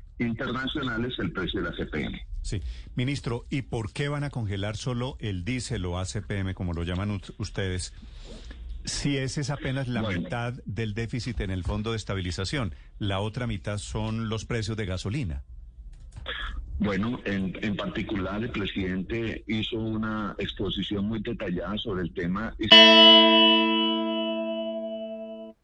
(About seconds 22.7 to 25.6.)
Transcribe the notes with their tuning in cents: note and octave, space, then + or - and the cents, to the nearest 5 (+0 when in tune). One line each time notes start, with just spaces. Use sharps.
A3 +25 E4 +0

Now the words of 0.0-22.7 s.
internacionales el precio de la CPM. Sí, ministro, ¿y por qué van a congelar solo el diésel o ACPM, como lo llaman ustedes, si ese es apenas la Bueno. mitad del déficit en el fondo de estabilización? La otra mitad son los precios de gasolina. Bueno, en, en particular el presidente hizo una exposición muy detallada sobre el tema y